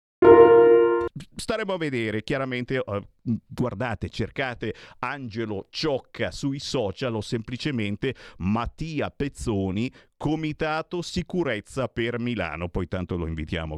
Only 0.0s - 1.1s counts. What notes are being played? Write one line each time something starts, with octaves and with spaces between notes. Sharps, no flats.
F4 A#4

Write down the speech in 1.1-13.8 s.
staremo a vedere, chiaramente. eh, guardate, cercate Angelo Ciocca sui social o semplicemente Mattia Pezzoni, Comitato Sicurezza per Milano. Poi tanto lo invitiamo